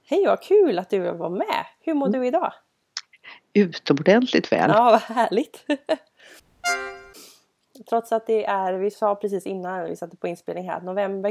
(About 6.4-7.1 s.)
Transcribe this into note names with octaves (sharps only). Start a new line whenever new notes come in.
C4 G4 F5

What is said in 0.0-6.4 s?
Hej, vad kul att du vill vara med. Hur mår Mm. du idag? Utomordentligt väl. Ja, vad härligt.